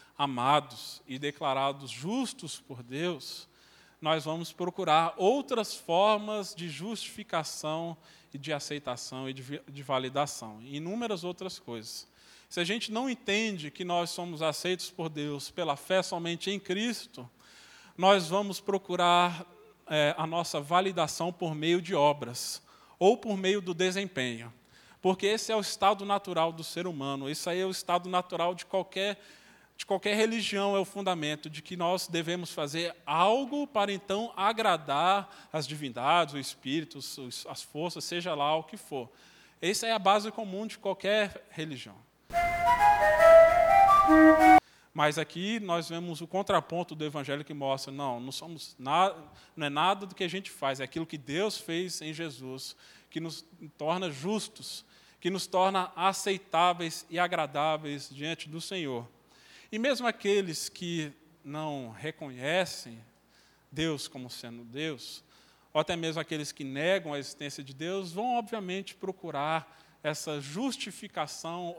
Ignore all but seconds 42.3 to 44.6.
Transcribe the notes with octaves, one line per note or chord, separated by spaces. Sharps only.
F5
B5
G#5
D#5
E5
F5
G5
D6
D#4
F#5